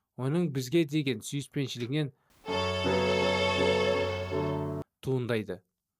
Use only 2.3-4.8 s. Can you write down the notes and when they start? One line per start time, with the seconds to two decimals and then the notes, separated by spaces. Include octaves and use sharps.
2.47 F#2 A4 C#5
2.84 C#3 F#3 B3
3.21 F#2
3.58 C#3 F#3 B3
3.94 F#2
4.31 D3 F#3 A3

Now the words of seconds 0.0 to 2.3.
оның бізге деген сүйіспеншілігінен